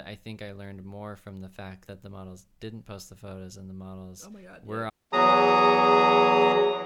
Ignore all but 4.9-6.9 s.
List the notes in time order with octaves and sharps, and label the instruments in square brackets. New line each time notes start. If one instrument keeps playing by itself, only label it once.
[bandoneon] E2 F#3 G#4 A#5 D#6